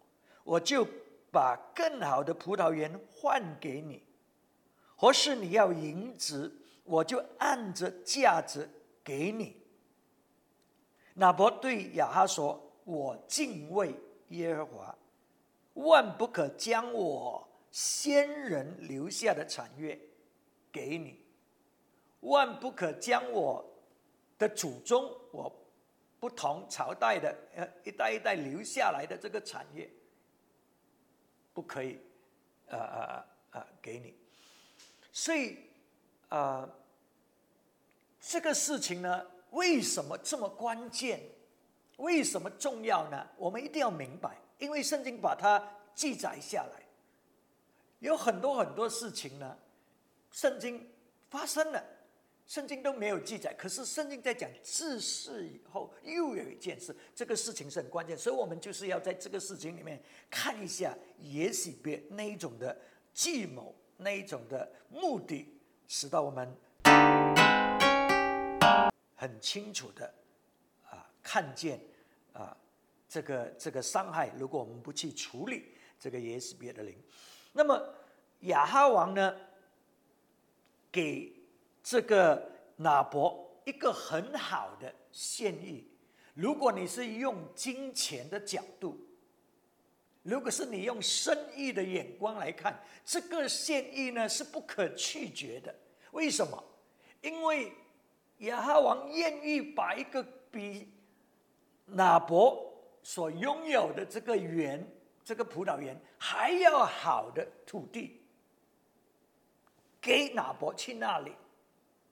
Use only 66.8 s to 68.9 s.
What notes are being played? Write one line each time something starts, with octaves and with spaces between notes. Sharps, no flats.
D3 A#3 D#4 G4 A4 B4
G#3 C4 B4 C5 F#5
C#4 C#5 G5
G4
G3 G#3 A#3